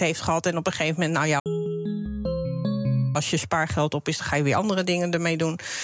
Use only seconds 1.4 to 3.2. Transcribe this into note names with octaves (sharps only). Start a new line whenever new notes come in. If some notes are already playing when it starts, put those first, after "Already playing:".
E3 G#4
E3
G#3
C2
E3 C5
C3
G#3 C#5
C3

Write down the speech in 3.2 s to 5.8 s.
als je spaargeld op is, dan ga je weer andere dingen ermee doen.